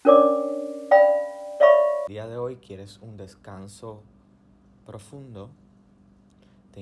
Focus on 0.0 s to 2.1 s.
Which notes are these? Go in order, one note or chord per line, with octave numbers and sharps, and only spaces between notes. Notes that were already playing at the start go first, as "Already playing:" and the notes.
C#4 D4 A#4 C#5 D5 D6
D5 F5 G5 B5
C#5 D5 E5 F5 B5 C#6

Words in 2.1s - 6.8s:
día de hoy quieres un descanso profundo, te